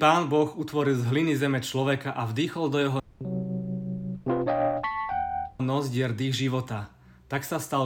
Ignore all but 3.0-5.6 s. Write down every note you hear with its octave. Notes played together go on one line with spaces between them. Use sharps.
C3 F#3
C3 C4 F4 B4
B2 D4 C#5 D#5 F5 G5
A5 C#6 B6
D#2 F#5 G5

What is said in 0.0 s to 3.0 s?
Pán Boh utvoril z hliny zeme človeka a vdýchol do jeho